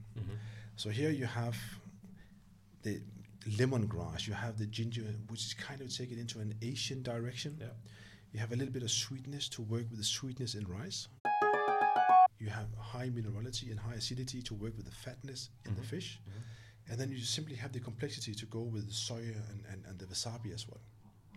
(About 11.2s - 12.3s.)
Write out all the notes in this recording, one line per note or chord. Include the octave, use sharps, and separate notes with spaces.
G#5
G#4
D5
G5
G#5
F#5
C#6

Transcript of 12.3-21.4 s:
You have high minerality and high acidity to work with the fatness in the Mhm. fish. And then you simply have the complexity to go with the soya and, and, and the wasabi as well.